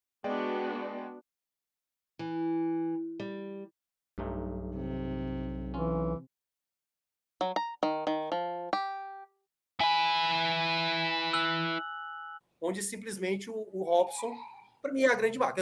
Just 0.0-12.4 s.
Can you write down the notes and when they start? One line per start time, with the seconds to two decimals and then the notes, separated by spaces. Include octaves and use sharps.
0.24 G#3 B3 D4 F#4 D5 G5
2.19 E3
3.20 G3
4.18 B1 G2 A3 D#4
4.76 C3
5.74 E3 C#4 F4
7.41 F#3
7.56 A#5
7.83 D#3
8.07 D#3
8.32 F3
8.73 G4
9.80 E4 B4 G#5
11.33 E6 F#6 F#7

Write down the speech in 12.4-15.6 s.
onde simplesmente o, o Robson para mim é a grande marca.